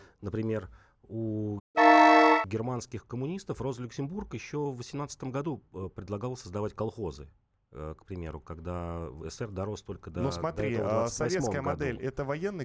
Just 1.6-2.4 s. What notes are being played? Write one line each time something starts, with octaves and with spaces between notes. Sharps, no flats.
D#4 A#4 E5 F5 A5 A#5 C#6 A6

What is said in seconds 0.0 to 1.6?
Например, у